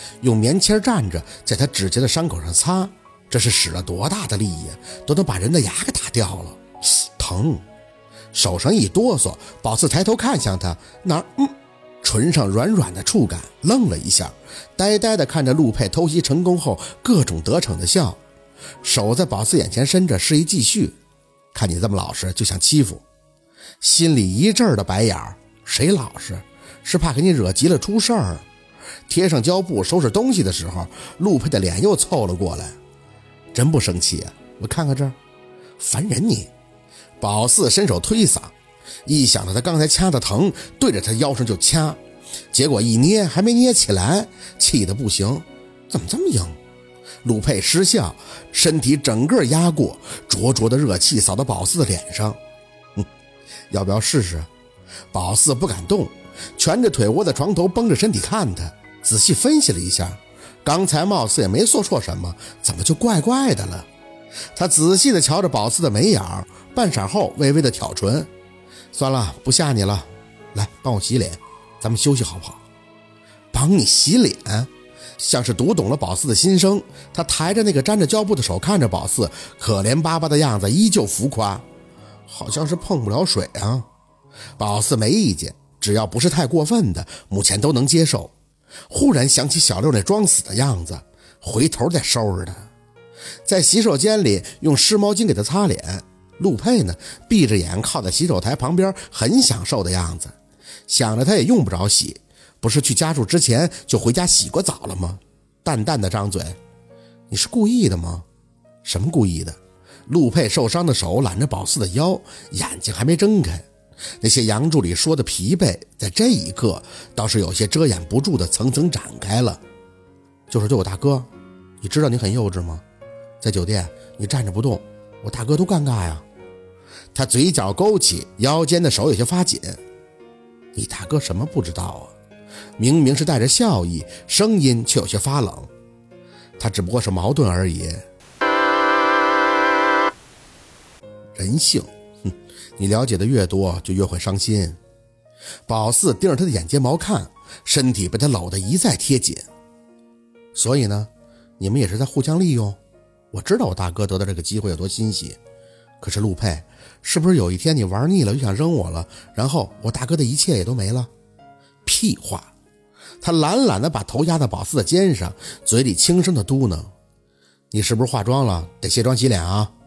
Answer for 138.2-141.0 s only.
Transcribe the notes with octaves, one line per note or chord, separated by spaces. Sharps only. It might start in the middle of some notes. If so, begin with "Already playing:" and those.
D4 E4 G4 B4 C5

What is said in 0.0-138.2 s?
用棉签蘸着，在他指甲的伤口上擦，这是使了多大的力呀，都能把人的牙给打掉了。疼，手上一哆嗦，宝四抬头看向他，哪儿？嗯，唇上软软的触感，愣了一下，呆呆地看着陆佩偷袭成功后各种得逞的笑，手在宝四眼前伸着，示意继续。看你这么老实，就想欺负，心里一阵的白眼儿。谁老实？是怕给你惹急了出事儿。贴上胶布收拾东西的时候，陆佩的脸又凑了过来。真不生气啊？我看看这儿，烦人你。宝四伸手推搡，一想到他刚才掐的疼，对着他腰上就掐，结果一捏还没捏起来，气得不行。怎么这么硬？陆佩失笑，身体整个压过，灼灼的热气扫到宝四的脸上。嗯，要不要试试？宝四不敢动，蜷着腿窝在床头，绷着身体看他，仔细分析了一下，刚才貌似也没做错什么，怎么就怪怪的了？他仔细地瞧着宝四的眉眼儿。半晌后，微微的挑唇，算了，不吓你了。来，帮我洗脸，咱们休息好不好？帮你洗脸，像是读懂了宝四的心声。他抬着那个沾着胶布的手，看着宝四，可怜巴巴的样子依旧浮夸，好像是碰不了水啊。宝四没意见，只要不是太过分的，目前都能接受。忽然想起小六那装死的样子，回头再收拾他。在洗手间里用湿毛巾给他擦脸。陆佩呢，闭着眼靠在洗手台旁边，很享受的样子。想着他也用不着洗，不是去家住之前就回家洗过澡了吗？淡淡的张嘴，你是故意的吗？什么故意的？陆佩受伤的手揽着宝四的腰，眼睛还没睁开，那些杨助理说的疲惫，在这一刻倒是有些遮掩不住的层层展开了。就是对我大哥，你知道你很幼稚吗？在酒店你站着不动，我大哥多尴尬呀。他嘴角勾起，腰间的手有些发紧。你大哥什么不知道啊？明明是带着笑意，声音却有些发冷。他只不过是矛盾而已，